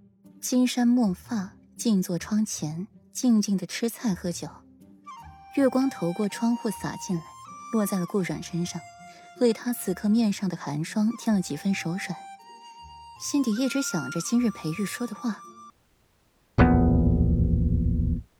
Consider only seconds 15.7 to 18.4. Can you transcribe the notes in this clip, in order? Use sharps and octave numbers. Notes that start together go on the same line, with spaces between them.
D1 A#1 E2 B3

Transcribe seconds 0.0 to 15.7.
金山墨发，静坐窗前，静静的吃菜喝酒。月光透过窗户洒进来，落在了顾软身上，为他此刻面上的寒霜添了几分手软。心底一直想着今日裴玉说的话，